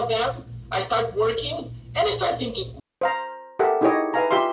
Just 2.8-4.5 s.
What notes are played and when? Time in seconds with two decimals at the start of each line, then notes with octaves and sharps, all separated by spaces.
3.01 C5 F5 A#5
3.59 G4 A4 A#4 E5 F#5
3.81 D#4 E4 G4 G#4 C#5 D#5
4.13 B4 E5 F5 G#5 A#5 C#6
4.31 F4 G4 E5 F5 C6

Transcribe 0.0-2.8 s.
of them. I started working. And I started thinking,